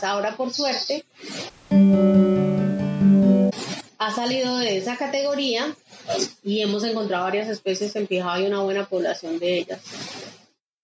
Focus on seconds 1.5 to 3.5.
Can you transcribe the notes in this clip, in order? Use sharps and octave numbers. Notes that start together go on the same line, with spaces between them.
G3 D4
F#3
F#3
D3
A3
D3
G3 A3
F#3 B3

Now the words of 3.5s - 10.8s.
ha salido de esa categoría y hemos encontrado varias especies en Pijao y una buena población de ellas.